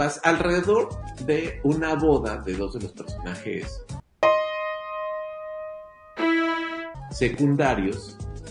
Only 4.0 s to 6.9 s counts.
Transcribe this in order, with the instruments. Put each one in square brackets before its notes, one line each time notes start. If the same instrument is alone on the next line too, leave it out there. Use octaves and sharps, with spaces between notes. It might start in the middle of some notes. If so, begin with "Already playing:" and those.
[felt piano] D#5 C6
[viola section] E4